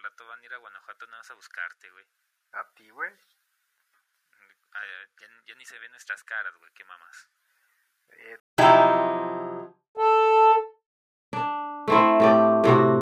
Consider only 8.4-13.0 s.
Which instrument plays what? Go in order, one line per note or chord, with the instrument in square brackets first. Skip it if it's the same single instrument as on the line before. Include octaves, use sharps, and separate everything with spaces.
[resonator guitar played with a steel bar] C3 F3 F#3 D#4 E4 G4
[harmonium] A4
[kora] D4
A3 C4 E4
A2 G4 D5
A2 C3 F#4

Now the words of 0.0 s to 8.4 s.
rato van a ir a Guanajuato nada más a buscarte, güey. A ti, güey. Ah, ya, ya ni se ven nuestras caras, güey, qué mamás. Eh,